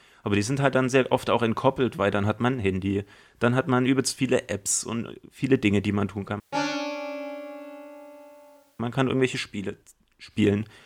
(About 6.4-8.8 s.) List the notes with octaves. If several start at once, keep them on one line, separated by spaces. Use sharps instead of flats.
C#4 D4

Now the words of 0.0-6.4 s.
Aber die sind halt dann sehr oft auch entkoppelt, weil dann hat man ein Handy, dann hat man übelst viele Apps und viele Dinge, die man tun kann.